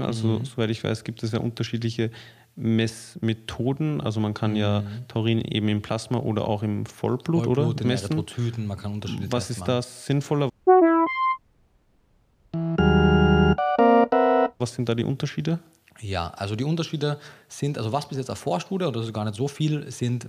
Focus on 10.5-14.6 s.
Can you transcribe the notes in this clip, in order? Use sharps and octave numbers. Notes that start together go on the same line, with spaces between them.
F#4
E4
C6
E3
D#2 F#3 G3 G#4 F6
D5 F#5
A#3 C4 A#4 D5 F5
C4 A#4 B4 E5 F#5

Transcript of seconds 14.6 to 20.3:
Was sind da die Unterschiede? Ja, also die Unterschiede sind, also was bis jetzt erforscht wurde, oder das ist gar nicht so viel, sind